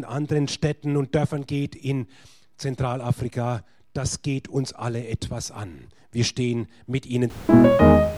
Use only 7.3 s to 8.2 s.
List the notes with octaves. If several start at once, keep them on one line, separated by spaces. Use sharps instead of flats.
B2 G#3 E4
C#5
E2 D#3 G#3 D#5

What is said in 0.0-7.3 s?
anderen Städten und Dörfern geht in Zentralafrika, das geht uns alle etwas an. Wir stehen mit ihnen